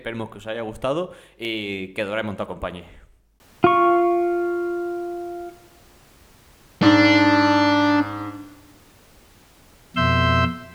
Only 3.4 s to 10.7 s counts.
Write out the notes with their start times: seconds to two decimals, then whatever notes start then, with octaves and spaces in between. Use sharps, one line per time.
3.64 F4 C#6
6.83 G#2 D4
9.96 F2 B2 E5 C6 E6 G6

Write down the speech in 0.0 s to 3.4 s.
Esperemos que os haya gustado y que Doraemon te acompañe.